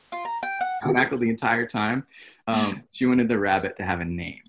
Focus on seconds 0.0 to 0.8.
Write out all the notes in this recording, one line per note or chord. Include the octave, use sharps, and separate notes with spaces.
F4
A#5
G5
F#5